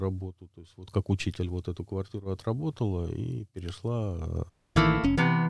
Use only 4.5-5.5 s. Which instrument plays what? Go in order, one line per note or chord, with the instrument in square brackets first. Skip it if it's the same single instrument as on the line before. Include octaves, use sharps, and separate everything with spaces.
[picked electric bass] A1 D#3 E3 [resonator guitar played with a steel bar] A3 A#3 E4
[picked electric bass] F1 C#4
[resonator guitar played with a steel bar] C3 B3 [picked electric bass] E3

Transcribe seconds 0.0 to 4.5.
работу. То есть вот как учитель вот эту квартиру отработала и перешла